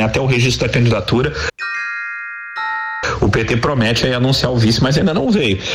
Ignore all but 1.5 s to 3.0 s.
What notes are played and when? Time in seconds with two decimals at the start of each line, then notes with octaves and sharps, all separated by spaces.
1.59 D6 F6 G6 A#6 D#7
1.74 F6 G#6 C7
2.56 A5 E6 F6 A#6